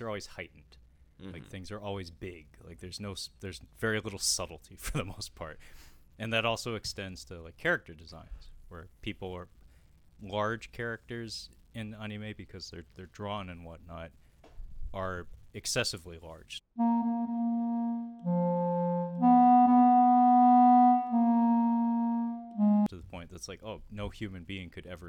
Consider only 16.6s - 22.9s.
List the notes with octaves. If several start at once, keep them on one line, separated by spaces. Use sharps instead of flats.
A#3
A#3
A#3
F3
B3
B3
A#3
G#3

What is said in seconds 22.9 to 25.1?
to the point that's like, oh, no human being could ever